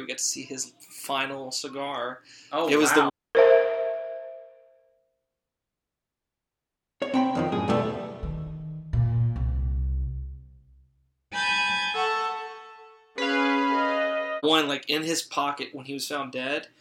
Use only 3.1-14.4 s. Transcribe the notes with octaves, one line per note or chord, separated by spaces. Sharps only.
A#4 C5 E5
C#5
C4 G5 B5
F2 D#3 F3
F#2 A2 G#4
D#2 B2 G3 A3 B3
D#3
A#2
C2
G#5 A5 B5 G6 G#6
A4 F#5 C#6
C#4 G#4 B4 F5
D#5